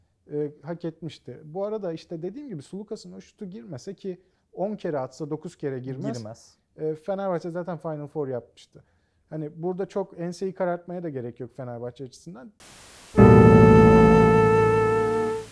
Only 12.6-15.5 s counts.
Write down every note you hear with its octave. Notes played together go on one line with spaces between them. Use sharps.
A1 D#2 B2 G3 A4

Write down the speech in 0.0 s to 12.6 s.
e, hak etmişti. Bu arada işte dediğim gibi Sulukas'ın o şutu girmese ki 10 kere atsa 9 kere girmez. girmez. E, Fenerbahçe zaten Final Four yapmıştı. Hani burada çok enseyi karartmaya da gerek yok Fenerbahçe açısından.